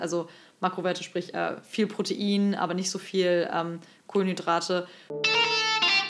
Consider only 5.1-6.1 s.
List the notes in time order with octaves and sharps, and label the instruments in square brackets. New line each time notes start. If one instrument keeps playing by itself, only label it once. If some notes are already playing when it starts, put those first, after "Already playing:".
Already playing: [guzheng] D#3 A3 D4
[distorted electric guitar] A4
A#4
A4
F4
G4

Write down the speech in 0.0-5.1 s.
Also Makrowerte, sprich äh, viel Protein, aber nicht so viel ähm, Kohlenhydrate